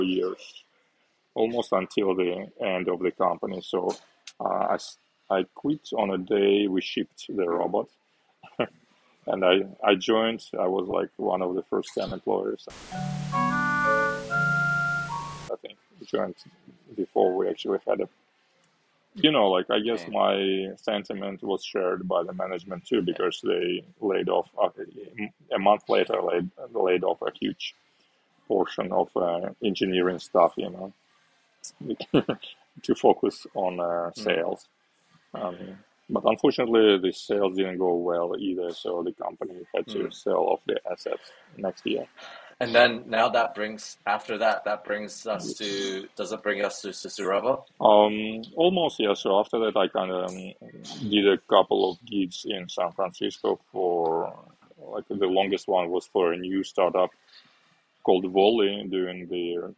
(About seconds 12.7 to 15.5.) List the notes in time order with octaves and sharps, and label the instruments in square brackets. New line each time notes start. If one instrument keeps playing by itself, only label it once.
[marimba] D3 F#3
[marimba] F#3 B3 [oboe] C#5
[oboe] D4
[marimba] A4 C#5 D6
[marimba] D3 F3 [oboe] F5
[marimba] A#5 B5 C#6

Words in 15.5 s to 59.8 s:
I think, joined before we actually had a, you know, like I guess my sentiment was shared by the management too, because they laid off, uh, a month later, laid, laid off a huge portion of uh, engineering stuff, you know, to focus on uh, Mm. sales. Um, but unfortunately, the sales didn't go well either, so the company had to Mm. sell off the assets next year. And then now that brings after that that brings us to does it bring us to susuRobo? Um, almost, yeah. So after that, I kind of um, did a couple of gigs in San Francisco for, like, the longest one was for a new startup called Volley, doing the